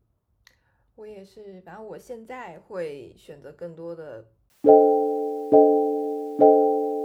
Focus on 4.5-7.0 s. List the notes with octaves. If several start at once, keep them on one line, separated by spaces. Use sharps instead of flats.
D4 A4 C5 D#5 G5
D4 A4 C5 D#5 G5
D4 A4 C5 D#5 G5